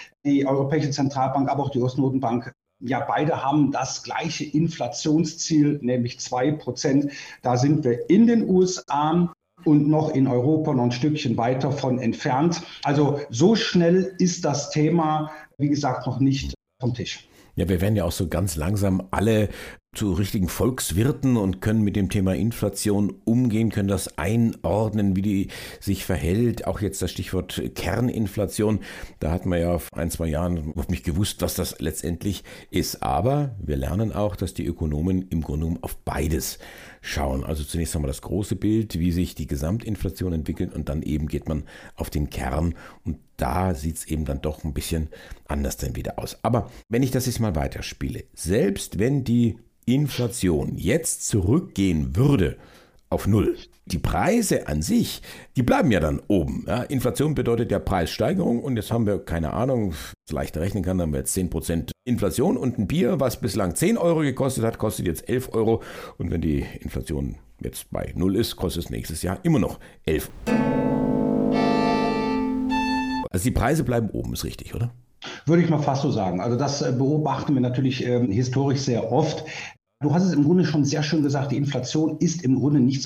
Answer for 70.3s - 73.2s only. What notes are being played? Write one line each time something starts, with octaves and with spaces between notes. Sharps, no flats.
G#1 C#3 A3 B3 C#4
G4 A4 F5
C4
A5